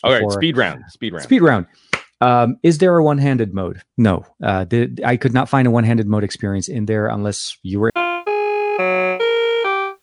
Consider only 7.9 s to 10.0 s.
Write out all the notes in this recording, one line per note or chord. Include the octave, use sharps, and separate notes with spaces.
F4
G#4
F#3
A#4
G4